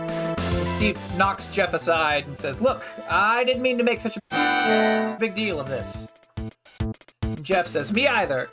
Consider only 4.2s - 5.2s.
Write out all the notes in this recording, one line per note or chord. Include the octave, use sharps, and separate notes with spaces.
A2 B3 D4 F#5 G5
B2 A3 B3 D#5